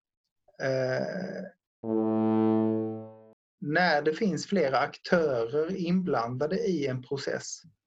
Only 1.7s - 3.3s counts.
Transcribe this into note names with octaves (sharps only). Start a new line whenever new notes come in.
A2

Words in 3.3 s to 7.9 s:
när det finns flera aktörer inblandade i en process